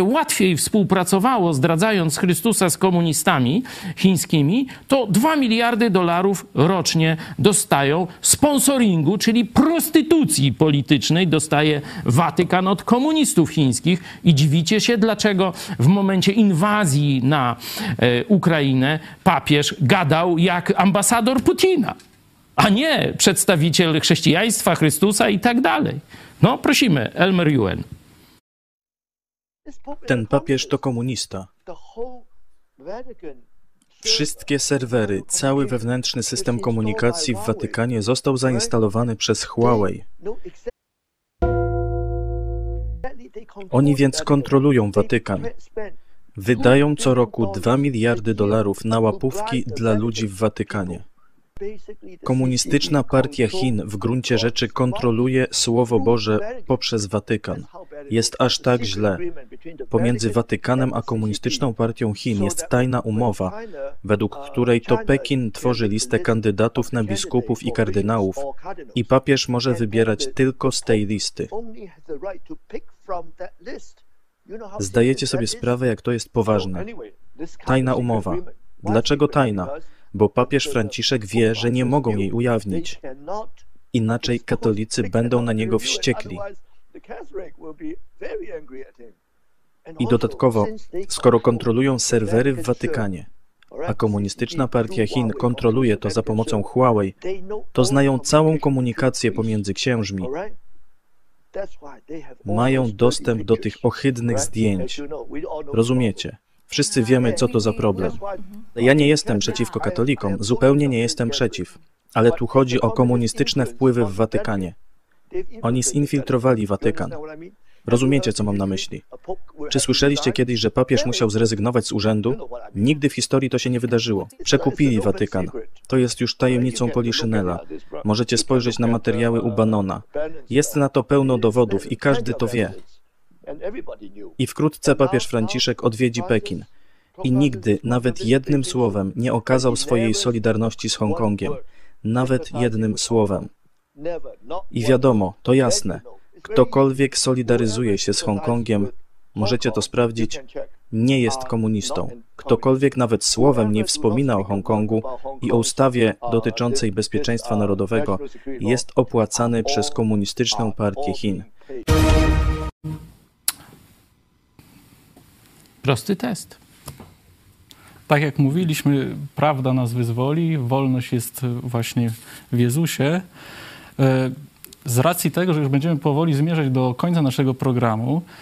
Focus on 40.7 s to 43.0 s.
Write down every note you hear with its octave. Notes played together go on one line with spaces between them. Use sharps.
A1 F4 B4 F5